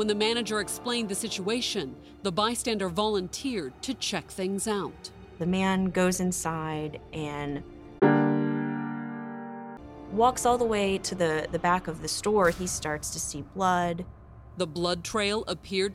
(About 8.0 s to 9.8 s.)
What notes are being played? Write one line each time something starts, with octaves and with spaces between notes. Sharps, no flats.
D3 G3 A#3 D4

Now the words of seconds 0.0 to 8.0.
the manager explained the situation, the bystander volunteered to check things out. The man goes inside and